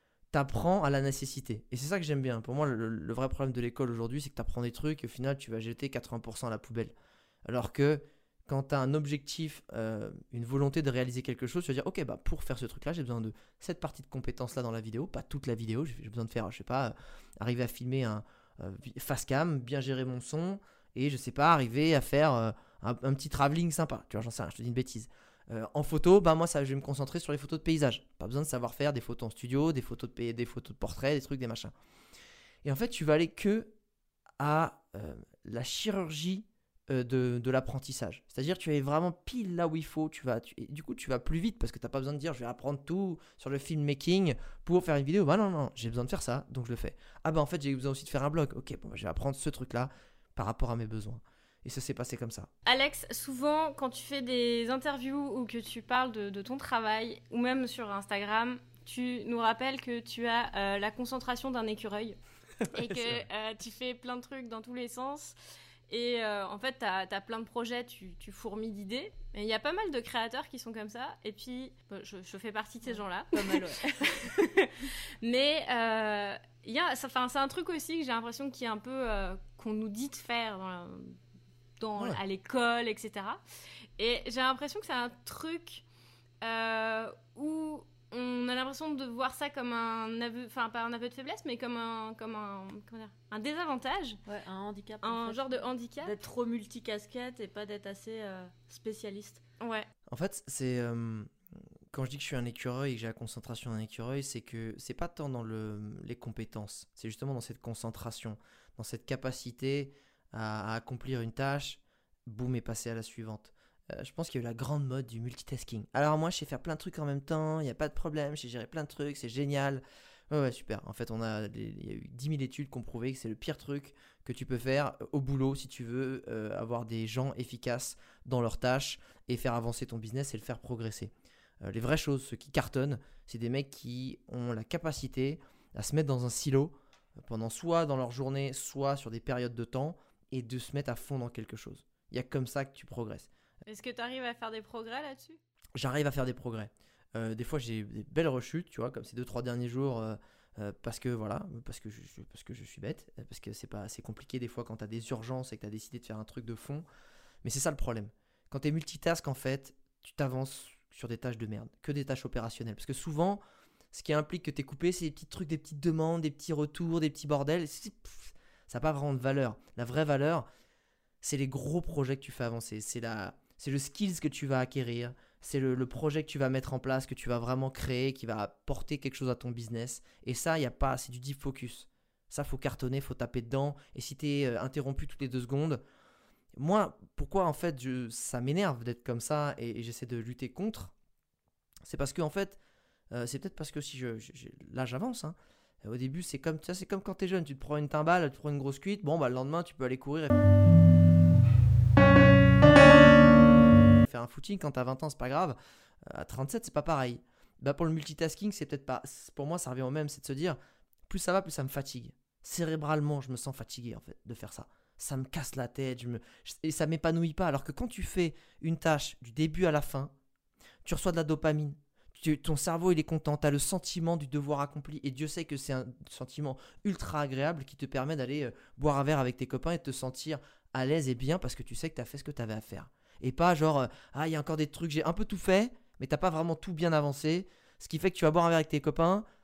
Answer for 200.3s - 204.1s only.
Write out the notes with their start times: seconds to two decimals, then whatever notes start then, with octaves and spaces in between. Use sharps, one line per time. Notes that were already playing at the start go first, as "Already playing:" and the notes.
Already playing: G2 B3 D4
200.44 G2
200.66 E3
200.88 B3
201.09 G2
201.31 B2
201.53 C#2
201.75 C#2
201.97 F#3 C#4
202.16 B2 C#4
202.41 C#2
202.62 D3 D4
202.76 C#4
202.85 A#3
202.90 D4
203.06 A#3
203.28 A#3
203.50 A#3
203.72 G2